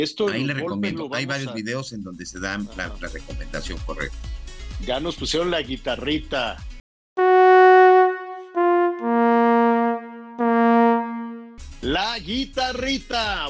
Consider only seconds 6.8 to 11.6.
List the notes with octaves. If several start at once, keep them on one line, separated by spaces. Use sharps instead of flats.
F#4
F4
A#3
A#3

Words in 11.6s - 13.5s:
La guitarrita.